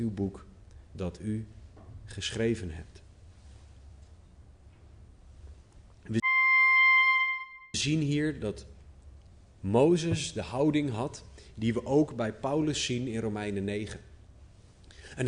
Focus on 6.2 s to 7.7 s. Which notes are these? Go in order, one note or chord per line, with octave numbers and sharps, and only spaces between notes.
C6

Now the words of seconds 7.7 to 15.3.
zien hier dat Mozes de houding had die we ook bij Paulus zien in Romeinen 9. Een